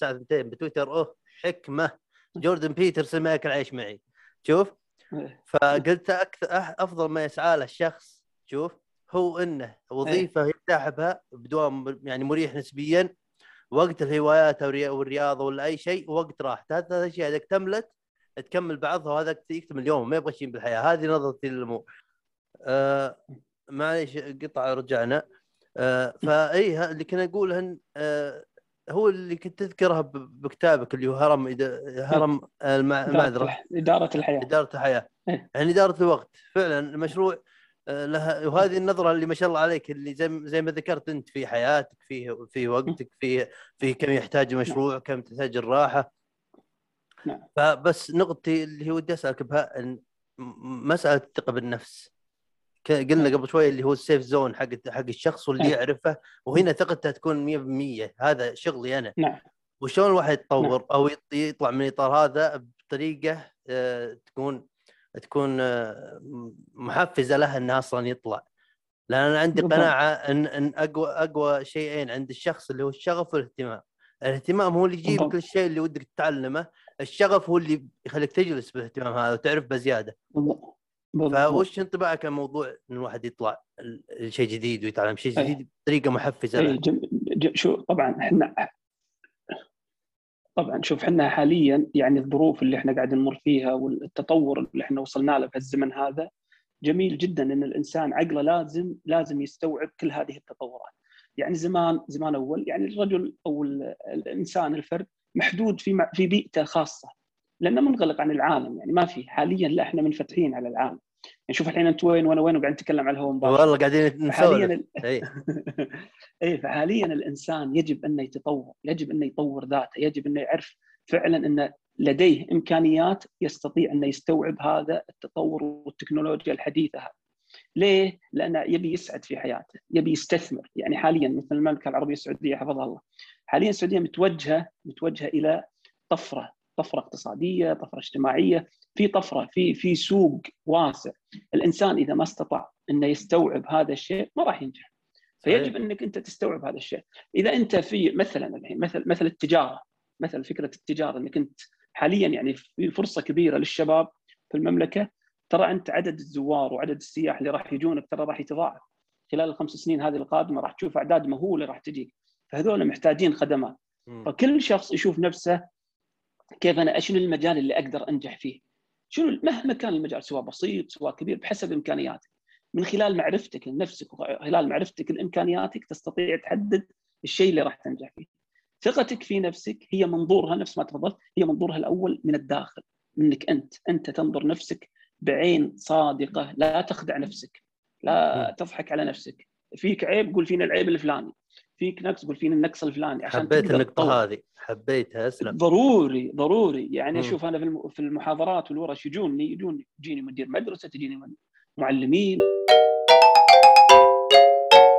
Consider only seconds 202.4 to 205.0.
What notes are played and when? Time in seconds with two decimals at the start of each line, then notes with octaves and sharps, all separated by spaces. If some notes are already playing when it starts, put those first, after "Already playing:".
Already playing: G4 B4 D5
202.68 A#4 D#5 F#5
203.08 B4 E5 G5 A#5
203.22 A5
203.35 G#5
203.48 C5 F5 G5
203.63 G#5
203.76 G#5
203.89 G4 C5 F5 B5
204.31 G#4 C#5 F5
204.71 A#4 C#5 F#5 A5